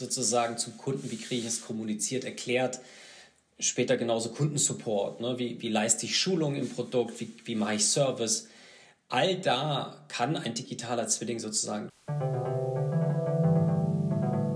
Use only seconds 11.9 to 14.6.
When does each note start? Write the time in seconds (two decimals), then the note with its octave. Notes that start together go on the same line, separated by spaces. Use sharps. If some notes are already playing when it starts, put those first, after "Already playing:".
12.08 D3
12.20 C3
12.33 B2
12.45 C3
12.76 D3
12.92 E3
13.01 D3
13.09 E3
13.26 D3
13.43 G2
13.55 A2
13.68 G2
14.11 A2
14.22 B2
14.33 A2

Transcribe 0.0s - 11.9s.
sozusagen zum Kunden, wie kriege ich es kommuniziert, erklärt, Später genauso Kundensupport, ne? wie, wie leiste ich Schulung im Produkt, wie, wie mache ich Service. All da kann ein digitaler Zwilling sozusagen